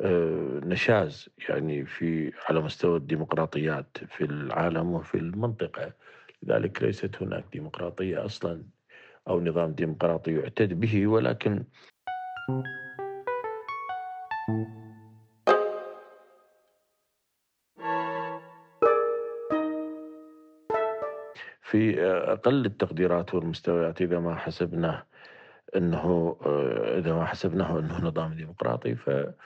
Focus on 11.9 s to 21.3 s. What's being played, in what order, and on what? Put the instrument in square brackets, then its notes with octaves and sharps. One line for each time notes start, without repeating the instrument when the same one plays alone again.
[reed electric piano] F#5
F6
C3
G#6
G4
B4
A4
C#6
F#5
A5
A2
[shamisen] G#4 C5 D#5
[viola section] E3 A#4 C#5 A5 B5
[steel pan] G#4 D5 [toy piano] A#4
[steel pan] D#4 D#5
A4 E5
D5